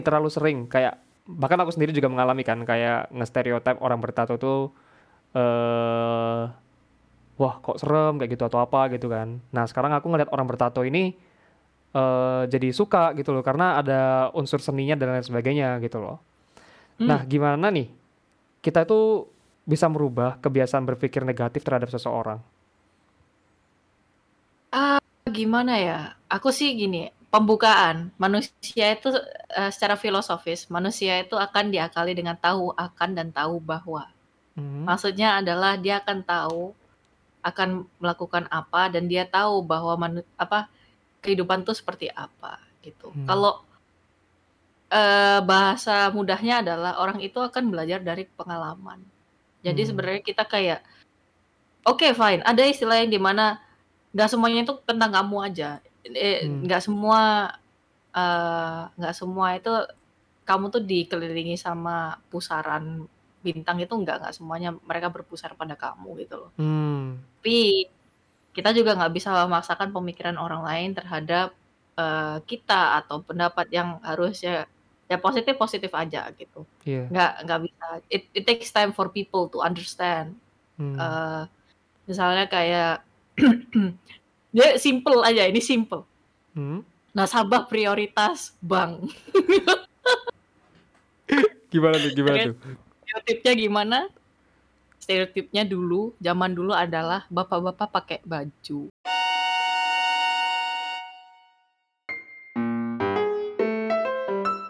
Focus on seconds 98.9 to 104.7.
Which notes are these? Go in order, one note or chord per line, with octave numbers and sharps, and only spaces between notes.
F#5 A#5
C7
A#2
G2
G#4
A3
E5
C5
G3
E6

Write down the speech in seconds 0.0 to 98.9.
terlalu sering kayak bahkan aku sendiri juga mengalami kan kayak ngestereotip orang bertato tuh eh wah, kok serem kayak gitu atau apa gitu kan. Nah, sekarang aku ngeliat orang bertato ini eh jadi suka gitu loh karena ada unsur seninya dan lain sebagainya gitu loh. Hmm. Nah, gimana nih? Kita tuh bisa merubah kebiasaan berpikir negatif terhadap seseorang. Ah, gimana ya? Aku sih gini, pembukaan. Manusia itu eh, secara filosofis, manusia itu akan diakali dengan tahu akan dan tahu bahwa. Hmm. Maksudnya adalah dia akan tahu akan melakukan apa dan dia tahu bahwa manu- apa kehidupan tuh seperti apa gitu. Hmm. Kalau eh, bahasa mudahnya adalah orang itu akan belajar dari pengalaman. Jadi Hmm. sebenarnya kita kayak oke fine, ada istilah yang di mana nggak semuanya itu tentang kamu aja. Eh, Hmm. Nggak semua eh, nggak semua itu kamu tuh dikelilingi sama pusaran bintang itu nggak nggak semuanya mereka berpusar pada kamu gitu loh. Hmm. Tapi kita juga nggak bisa memaksakan pemikiran orang lain terhadap eh, kita atau pendapat yang harusnya ya positif positif aja gitu. Iya. Nggak nggak bisa. It, it takes time for people to understand. Hmm. Eh, misalnya kayak dia simple aja ini simple. Hmm. Nasabah prioritas bank. Gimana tuh? Gimana tuh? Stereotipnya gimana? Stereotipnya dulu, zaman dulu adalah bapak-bapak pakai baju